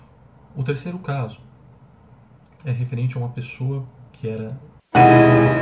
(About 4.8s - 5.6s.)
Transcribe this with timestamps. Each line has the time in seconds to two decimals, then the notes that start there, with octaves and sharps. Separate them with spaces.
4.95 F1 D#2 B2 G#3 E4 D#5 F#5 D#7